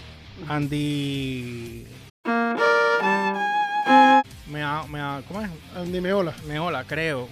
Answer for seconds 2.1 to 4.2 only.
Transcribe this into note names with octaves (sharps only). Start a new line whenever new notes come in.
A#3
A#4 D5
G3 A5
G#5
C4 G#5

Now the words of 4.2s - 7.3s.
Mea, Mea- ¿cómo es? Andy Meola, Meola, creo.